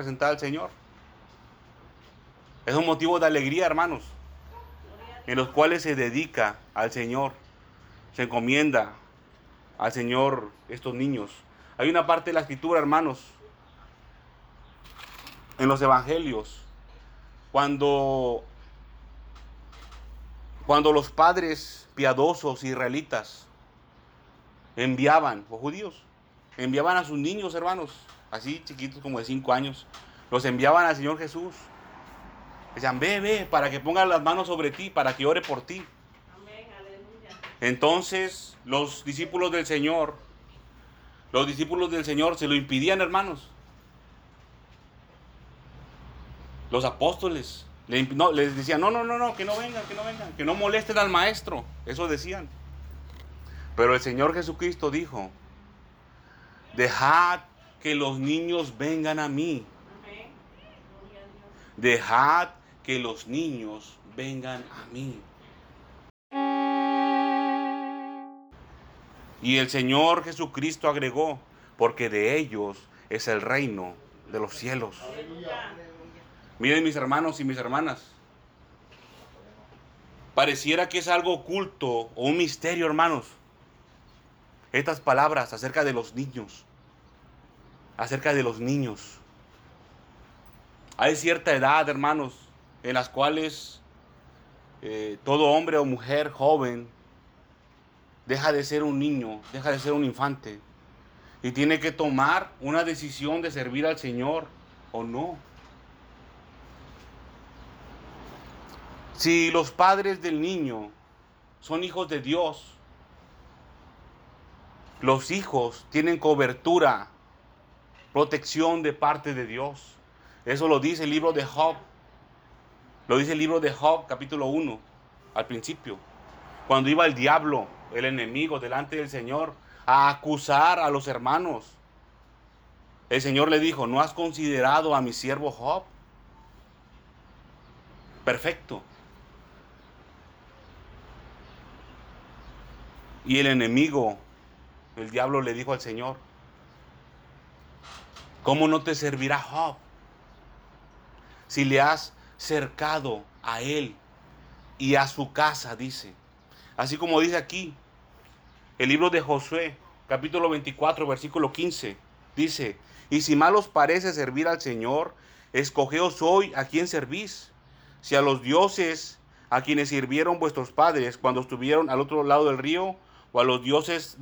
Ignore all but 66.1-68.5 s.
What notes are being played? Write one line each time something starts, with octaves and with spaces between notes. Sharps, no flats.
C#4 G4